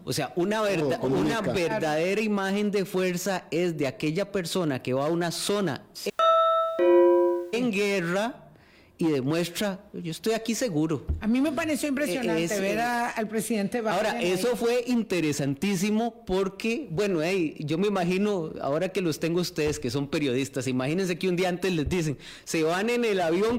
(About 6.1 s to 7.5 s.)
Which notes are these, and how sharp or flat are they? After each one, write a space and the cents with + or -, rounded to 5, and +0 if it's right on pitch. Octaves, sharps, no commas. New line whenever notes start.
E5 -15 E6 +0
F4 +0 C5 +40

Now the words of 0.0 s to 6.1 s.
O sea, una, una verdadera imagen de fuerza es de aquella persona que va a una zona sí.